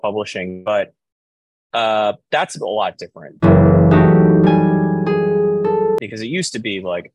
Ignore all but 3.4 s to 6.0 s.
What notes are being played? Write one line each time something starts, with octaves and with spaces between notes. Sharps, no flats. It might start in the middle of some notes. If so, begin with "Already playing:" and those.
F#1 E3
A3 D#4 F#4 G4
G3 G#5
G#4
A4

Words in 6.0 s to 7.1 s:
because it used to be like,